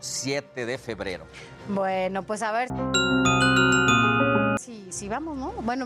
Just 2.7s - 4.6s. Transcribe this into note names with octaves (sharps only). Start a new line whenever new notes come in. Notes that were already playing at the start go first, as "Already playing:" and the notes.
Already playing: C2
C4
F#3 F6 F7
C3
C2 D#6 D#7
C4 F#6 F#7
F#3 F6 F7
C3 F6 F7
A#2 D#6 D#7
G#4
C#4
G#3